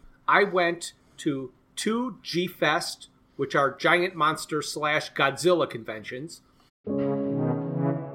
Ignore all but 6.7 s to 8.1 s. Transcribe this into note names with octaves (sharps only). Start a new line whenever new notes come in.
C#3 G#3 C#4 G#4 C#5
B2 D#3
C#3 E3